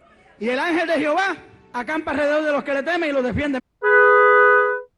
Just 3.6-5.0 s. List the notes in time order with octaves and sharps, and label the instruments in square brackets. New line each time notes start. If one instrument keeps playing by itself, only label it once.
[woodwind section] G#4 B4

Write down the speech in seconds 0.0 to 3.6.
Y el ángel de Jehová acampa alrededor de los que le temen y los defiende.